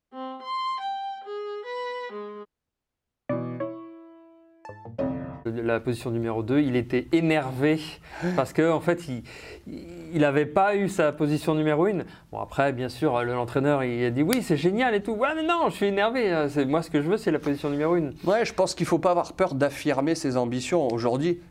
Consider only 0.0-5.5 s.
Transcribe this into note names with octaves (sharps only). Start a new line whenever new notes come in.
C4
C6
G5
G#4
B4
G#3
B2 E3 D5
E4 C#5
G#2 A5
G2 A#2
G1 C2 F2 A3 C#5 D#5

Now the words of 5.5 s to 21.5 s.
la position numéro 2, il était énervé parce que en fait, il n'avait pas eu sa position numéro 1. Bon, après, bien sûr, le- l'entraîneur, il a dit oui, c'est génial et tout. Ouais, mais non, je suis énervé. c'est- Moi, ce que je veux, c'est la position numéro 1. Ouais, je pense qu'il ne faut pas avoir peur d'affirmer ses ambitions. Aujourd'hui,